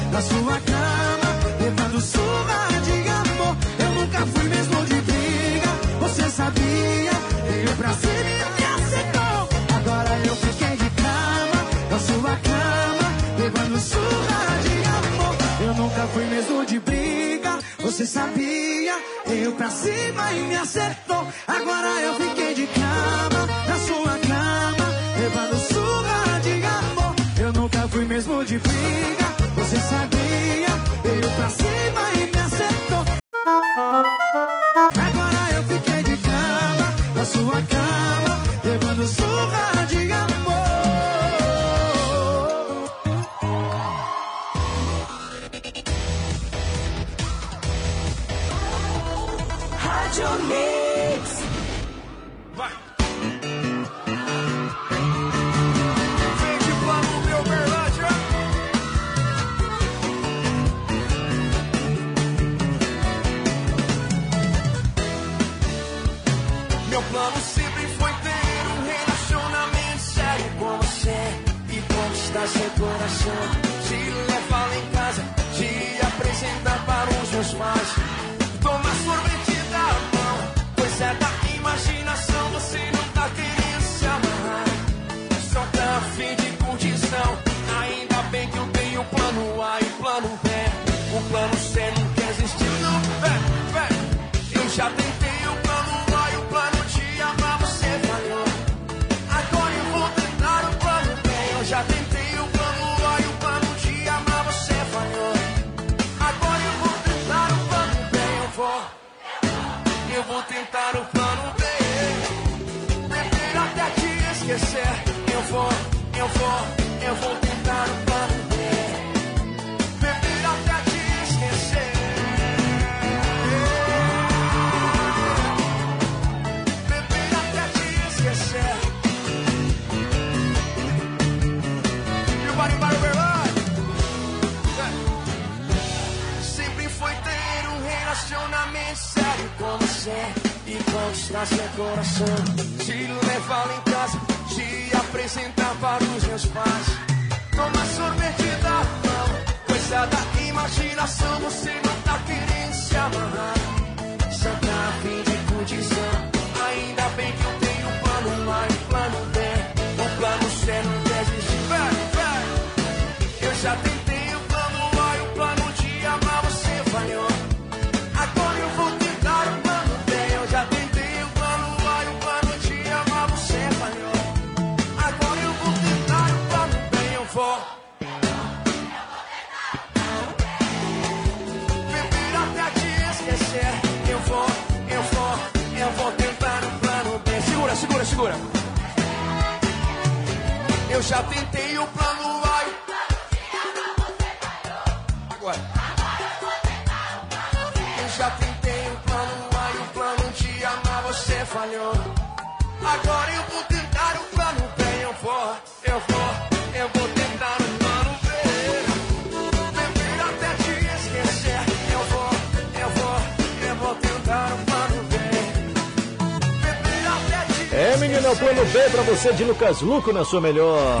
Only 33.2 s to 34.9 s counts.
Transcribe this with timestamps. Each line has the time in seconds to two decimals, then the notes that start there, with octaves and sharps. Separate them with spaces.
33.34 A#4
33.46 E4
33.62 A5
33.76 B3
33.91 C4
34.04 B5
34.19 F5
34.34 D4
34.48 E5
34.61 D#5
34.76 E4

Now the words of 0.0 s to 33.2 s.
na sua cama, levando surra de amor. Eu nunca fui mesmo de briga, você sabia. Veio pra cima e me acertou. Agora eu fiquei de cama, na sua cama, levando surra de amor. Eu nunca fui mesmo de briga, você sabia. Veio pra cima e me acertou. Agora eu fiquei de cama, na sua cama, levando surra de amor. Eu nunca fui mesmo de briga, você sabia. Veio pra cima e me acertou.